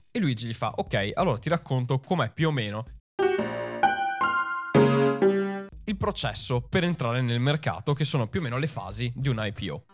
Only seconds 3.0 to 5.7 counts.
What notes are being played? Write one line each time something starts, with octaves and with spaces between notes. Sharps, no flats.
F#4 G4
A#1
G5 F#6
C6 F6
C#3 G#3 A#3
G3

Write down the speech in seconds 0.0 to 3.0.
E Luigi gli fa, ok, allora ti racconto com'è più o meno